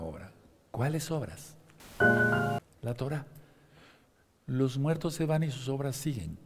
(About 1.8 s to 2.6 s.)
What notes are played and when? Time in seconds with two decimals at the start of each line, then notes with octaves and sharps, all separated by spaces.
2.00 A#2 G#3 F#6
2.17 F#6
2.32 F6